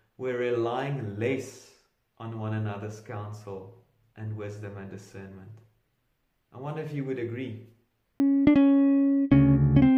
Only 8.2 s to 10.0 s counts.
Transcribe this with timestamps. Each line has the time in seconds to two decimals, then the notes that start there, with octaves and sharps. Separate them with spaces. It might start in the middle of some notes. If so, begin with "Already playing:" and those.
Already playing: C#4
8.47 D4
8.56 C#4
9.32 D2 C#3 C#4
9.76 C#4
9.82 C4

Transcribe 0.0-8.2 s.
we're relying less on one another's counsel and wisdom and discernment. I wonder if you would agree.